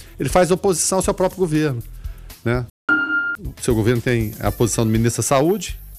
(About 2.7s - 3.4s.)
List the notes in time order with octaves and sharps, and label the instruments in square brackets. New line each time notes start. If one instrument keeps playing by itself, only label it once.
[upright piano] F6